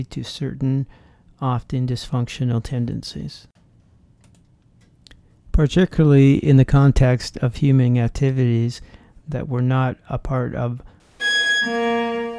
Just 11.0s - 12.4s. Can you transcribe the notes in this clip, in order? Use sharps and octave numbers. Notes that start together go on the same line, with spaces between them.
G#6
A#3